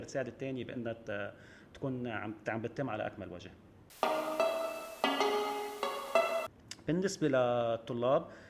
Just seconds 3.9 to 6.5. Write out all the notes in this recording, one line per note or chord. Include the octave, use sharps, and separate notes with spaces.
D#3
E5
C#4
G#4
C#5
E5